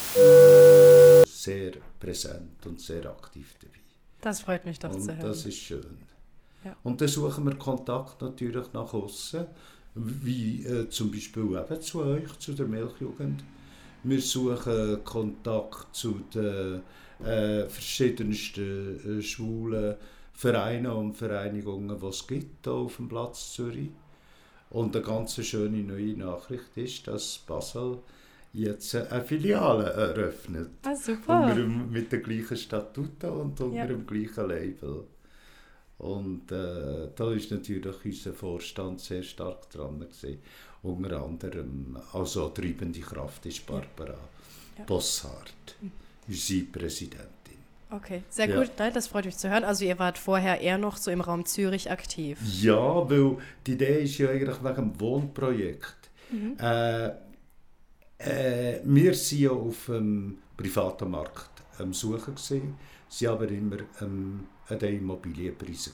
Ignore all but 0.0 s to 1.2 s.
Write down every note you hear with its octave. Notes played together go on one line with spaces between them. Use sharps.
G2 D3 G3 B4